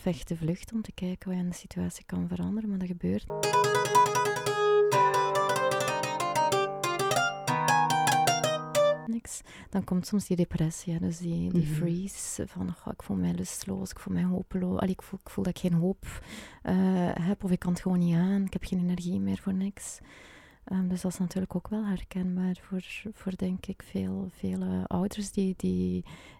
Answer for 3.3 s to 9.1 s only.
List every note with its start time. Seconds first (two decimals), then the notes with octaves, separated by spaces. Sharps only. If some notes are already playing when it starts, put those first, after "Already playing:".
Already playing: D#3 G#3
3.43 G#4
3.53 B4
3.64 G#4
3.75 B4
3.85 G#4
3.95 B4
4.06 G#4
4.15 B4
4.25 G#4
4.36 B4
4.46 G#4
4.92 D3 G3 C4 B4
5.14 B4
5.35 D5
5.49 B4
5.56 C5
5.71 G4
5.80 D4
5.88 D#4
6.03 D#4
6.20 F4
6.36 D#4
6.52 G4
6.84 F4
6.99 G4
7.11 D#5
7.16 F5
7.48 D#3 B3
7.68 G#5
7.90 G5
8.07 G#5
8.12 G5
8.27 F5
8.44 D#5
8.75 D5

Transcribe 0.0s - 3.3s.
vechten vluchten om te kijken wat je aan de situatie kan veranderen, maar er gebeurt